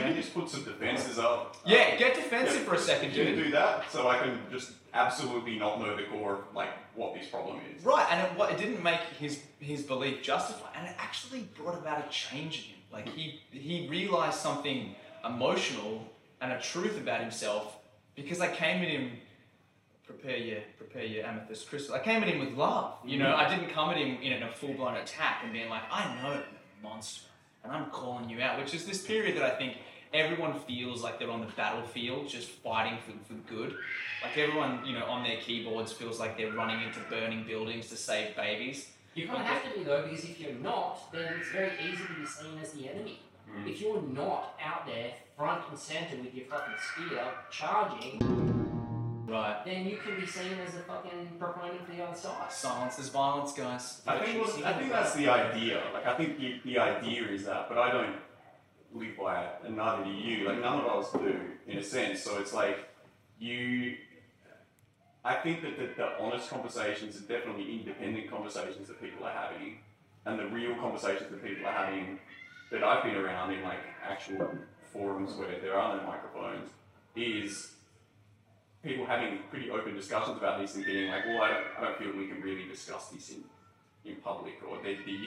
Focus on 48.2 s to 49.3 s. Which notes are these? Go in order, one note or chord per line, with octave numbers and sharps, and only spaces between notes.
A#2
F#3
D#3
A#2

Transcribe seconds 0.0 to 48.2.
ground? just put some defenses up? Yeah, get defensive Yeah, for a second, Can you dude. do that so I can just absolutely not know the core of like what this problem is? Right, and it, what, it didn't make his his belief justified, and it actually brought about a change in him. Like he he realized something emotional and a truth about himself because I came at him. Prepare your prepare your amethyst crystal. I came at him with love. You know, I didn't come at him in a full blown attack and being like, I know you're a monster, and I'm calling you out. Which is this period that I think everyone feels like they're on the battlefield, just fighting for, for good. Like everyone, you know, on their keyboards feels like they're running into burning buildings to save babies. You kind of have to be though, because if you're not, then it's very easy to be seen as the enemy. Mm. If you're not out there front and center with your fucking spear charging,